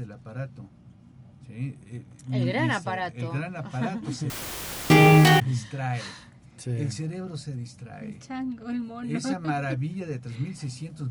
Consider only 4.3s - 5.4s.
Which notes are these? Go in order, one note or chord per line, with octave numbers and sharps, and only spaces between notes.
D#3 G4 G#4
F#4 G5